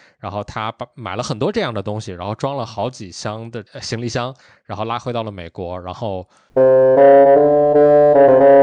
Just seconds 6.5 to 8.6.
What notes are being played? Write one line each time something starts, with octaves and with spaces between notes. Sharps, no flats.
C3
C#3
C#3
D3
D3
C#3
C3
C#3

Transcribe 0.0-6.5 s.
然后他把买了很多这样的东西，然后装了好几箱的行李箱，然后拉回到了美国，然后。